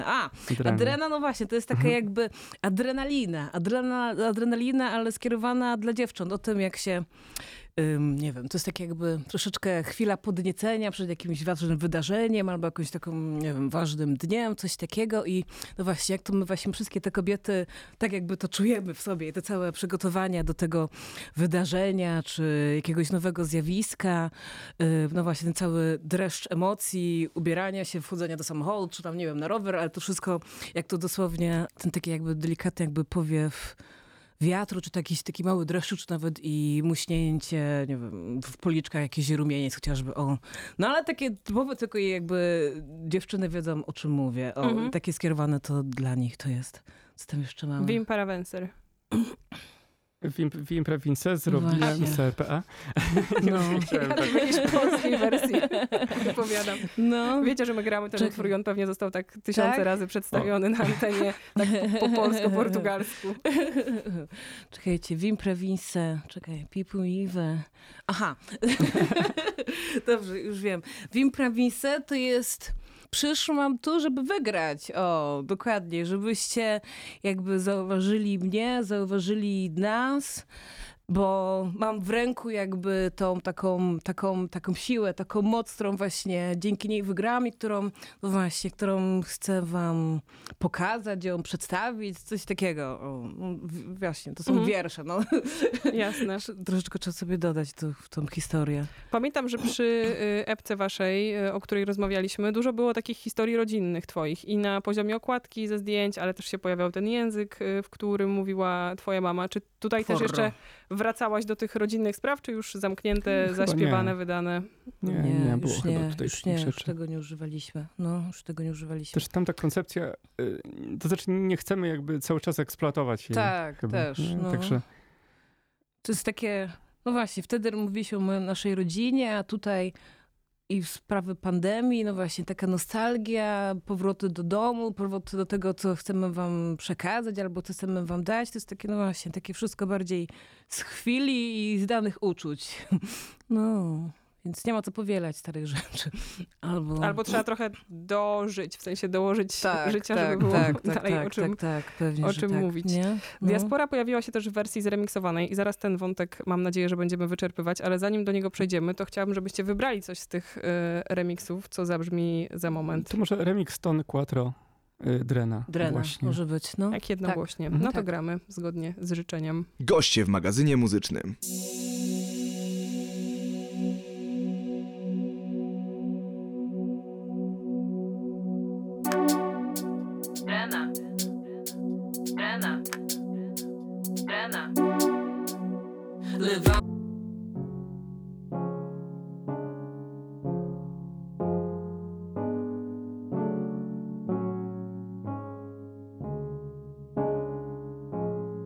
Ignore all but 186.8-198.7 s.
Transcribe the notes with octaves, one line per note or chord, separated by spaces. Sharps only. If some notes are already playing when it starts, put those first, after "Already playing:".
Already playing: G#2 F3 A3
C#2 C#3 F#3
C#3 F3 G#3 C#4
C#3 G#3 D4
C#2 C#3 F3
F#2 F3 G#3
G#2 G#3 B3 D4
C#3 F#3 A3 D4
A2 F#3 C#4
G#2 G#3 C#4
D2 C#3 G#3
C#2 C#3 G#3 D4
A2 F3 G#3 C#4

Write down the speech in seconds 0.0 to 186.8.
A, drena. adrena, no właśnie, to jest taka mhm. jakby adrenalina. Adrena, adrenalina, ale skierowana dla dziewcząt. O tym, jak się nie wiem, to jest tak jakby troszeczkę chwila podniecenia przed jakimś ważnym wydarzeniem albo jakimś taką, nie wiem, ważnym dniem, coś takiego i no właśnie, jak to my właśnie wszystkie te kobiety tak jakby to czujemy w sobie i te całe przygotowania do tego wydarzenia czy jakiegoś nowego zjawiska, no właśnie ten cały dreszcz emocji, ubierania się, wchodzenia do samochodu, czy tam, nie wiem, na rower, ale to wszystko, jak to dosłownie, ten taki jakby delikatny jakby powiew wiatru, czy jakiś taki mały dreszcz, czy nawet i muśnięcie, nie wiem, w policzkach jakiś rumieniec chociażby, o. No ale takie typowe tylko jakby dziewczyny wiedzą, o czym mówię. O, mhm. takie skierowane to dla nich to jest. Co tam jeszcze mamy? Wim Paravenser. W, w Imprawince zrobiłem CPA. No. tak. jakiejś polskiej wersji opowiadam. No. Wiecie, że my gramy ten utwór i on pewnie został tak tysiące tak? razy przedstawiony o. na antenie tak po, po polsko-portugalsku. Czekajcie, w Imprawince, czekaj, Pipu Iwe. Aha. Dobrze, już wiem. W Imprawince to jest przyszłam tu, żeby wygrać. O, dokładnie, żebyście jakby zauważyli mnie, zauważyli nas bo mam w ręku jakby tą taką, taką, taką siłę, taką moc, którą właśnie dzięki niej wygrałam i którą, no właśnie, którą chcę wam pokazać, ją przedstawić, coś takiego. O, no, właśnie, to są mhm. wiersze, no. Jasne. Troszeczkę trzeba sobie dodać to, tą historię. Pamiętam, że przy y, epce waszej, y, o której rozmawialiśmy, dużo było takich historii rodzinnych twoich i na poziomie okładki ze zdjęć, ale też się pojawiał ten język, y, w którym mówiła twoja mama. Czy tutaj też jeszcze wracałaś do tych rodzinnych spraw, czy już zamknięte, Chyba zaśpiewane, nie. wydane? Nie, nie, nie było już chyba nie, tutaj już nie, już tego nie używaliśmy. No, już tego nie używaliśmy. Też tamta koncepcja, y, to znaczy nie chcemy jakby cały czas eksploatować jej. Tak, chyba, też. No. Także... To jest takie, no właśnie, wtedy mówiliśmy o naszej rodzinie, a tutaj i sprawy pandemii, no właśnie taka nostalgia, powroty do domu, powroty do tego, co chcemy wam przekazać albo co chcemy wam dać, to jest takie, no właśnie, takie wszystko bardziej z chwili i z danych uczuć. No. Więc nie ma co powielać starych rzeczy. Albo, Albo trzeba trochę dożyć, w sensie dołożyć tak, życia, tak, żeby było tak, tak, dalej tak, o czym, tak, tak, pewnie, o czym tak, mówić. Nie? No. Diaspora pojawiła się też w wersji zremiksowanej i zaraz ten wątek mam nadzieję, że będziemy wyczerpywać, ale zanim do niego przejdziemy, to chciałabym, żebyście wybrali coś z tych y, remixów, co zabrzmi za moment. To może remix Ton Quattro. Y, Drena. Drena, właśnie. może być, no. Jak jednogłośnie. Tak. No to tak. gramy zgodnie z życzeniem. Goście w magazynie muzycznym.